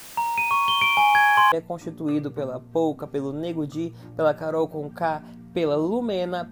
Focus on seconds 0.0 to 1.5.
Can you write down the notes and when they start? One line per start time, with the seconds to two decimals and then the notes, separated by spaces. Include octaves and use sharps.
0.17 A#5
0.38 D#7
0.51 C#6
0.68 G7
0.81 D7
0.97 G#5
1.15 G#6
1.37 C6